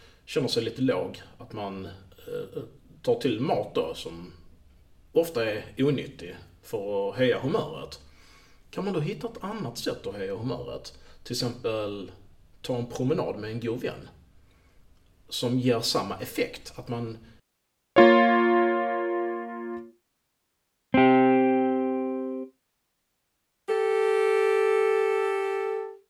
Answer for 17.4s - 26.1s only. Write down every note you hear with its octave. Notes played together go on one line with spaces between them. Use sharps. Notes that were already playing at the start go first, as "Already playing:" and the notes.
A#3 F4 C#5
C4 G4
G4 A4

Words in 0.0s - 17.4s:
känner sig lite låg, att man eh, tar till mat då som ofta är onyttig för att höja humöret. Kan man då hitta ett annat sätt att höja humöret? Till exempel ta en promenad med en god vän. Som ger samma effekt, att man